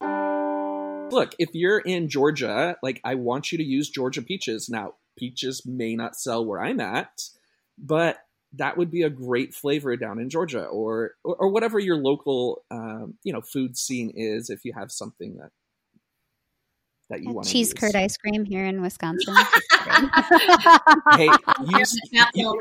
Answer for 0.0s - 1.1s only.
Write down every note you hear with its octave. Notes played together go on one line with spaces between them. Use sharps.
G3 D4 G4 C5